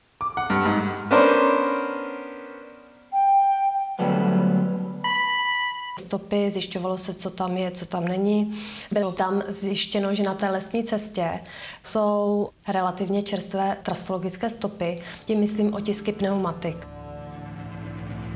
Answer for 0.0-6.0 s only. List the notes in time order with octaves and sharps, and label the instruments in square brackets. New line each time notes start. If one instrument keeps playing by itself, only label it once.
[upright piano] D6
F#5
G2
G#2
[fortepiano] B3 C#4 D4 A#4 C5
[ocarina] G5
[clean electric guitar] D3 F#3 G3 A3 B3
[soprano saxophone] B5